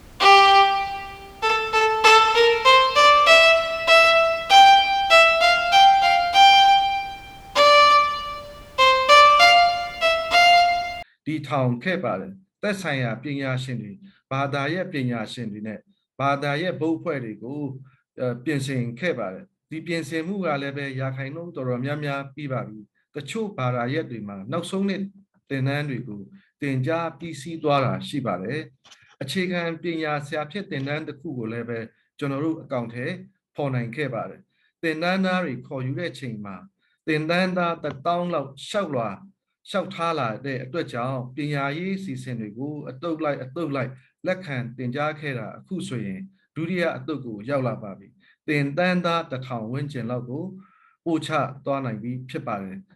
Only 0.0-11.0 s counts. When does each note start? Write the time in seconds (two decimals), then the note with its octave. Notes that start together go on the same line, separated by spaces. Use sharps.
0.20 G4
1.42 A4
1.73 A4
2.04 A4
2.35 A#4
2.65 C5
2.96 D5
3.26 E5
3.87 E5
4.50 G5
5.10 E5
5.41 F5
5.72 G5
6.02 F5
6.33 G5
7.55 D5
8.78 C5
9.09 D5
9.39 F5
10.01 E5
10.31 F5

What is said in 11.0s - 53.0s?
ဒီထောင်ခဲ့ပါတယ်သက်ဆိုင်ရာပညာရှင်တွေဘာသာရဲ့ပညာရှင်တွေနဲ့ဘာသာရဲ့ဘုတ်ဖွဲ့တွေကိုပြင်ဆင်ခဲ့ပါတယ်ဒီပြင်ဆင်မှုကလည်းပဲရာခိုင်နှုန်းတော်တော်များများပြီးပါပြီတချို့ဘာသာရက်တွေမှာနောက်ဆုံးနှစ်သင်တန်းတွေကိုသင်ကြားပြီးစီးသွားတာရှိပါတယ်အခြေခံပညာဆရာဖြစ်သင်တန်းတစ်ခုကိုလည်းပဲကျွန်တော်တို့အကောင့်ထဲဖော်နိုင်ခဲ့ပါတယ်သင်တန်းသားတွေခေါ်ယူတဲ့ချိန်မှာသင်တန်းသားတစ်တောင်းလောက်ရှောက်လာရှောက်ထားလာတဲ့အတွက်ကြောင့်ပညာရေးစီစဉ်တွေကိုအတုပ်လိုက်အတုပ်လိုက်လက်ခံတင်ကြားခဲ့တာအခုဆိုရင်ဒုတိယအတုပ်ကိုရောက်လာပါပြီသင်တန်းသားတစ်ထောင်ဝန်းကျင်လောက်ကိုပို့ချသွားနိုင်ပြီဖြစ်ပါတယ်